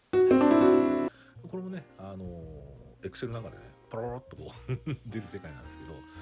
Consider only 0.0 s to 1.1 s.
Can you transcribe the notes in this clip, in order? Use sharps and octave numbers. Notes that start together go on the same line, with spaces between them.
F#4
C4
D4
E4
F#4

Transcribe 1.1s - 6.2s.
これもねあのエクセルなんかでねパラパラっとこう 出る世界なんですけど